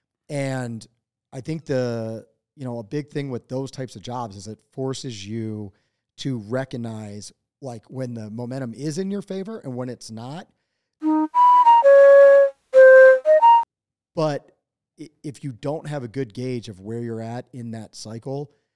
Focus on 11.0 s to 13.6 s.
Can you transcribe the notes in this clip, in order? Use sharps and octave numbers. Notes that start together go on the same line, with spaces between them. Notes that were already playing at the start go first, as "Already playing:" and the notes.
D#4
B5
A#5
C#5
C5
D#5
A#5